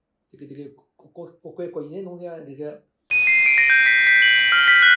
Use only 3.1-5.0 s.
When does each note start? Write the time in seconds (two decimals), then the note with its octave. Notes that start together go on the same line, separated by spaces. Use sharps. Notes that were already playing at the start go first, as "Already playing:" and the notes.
3.11 D#7
3.27 C7
3.46 D7
3.58 A#6
3.70 G6
3.86 B6
4.07 B6
4.22 F#7
4.39 B6
4.52 F6
4.68 B6
4.82 F#6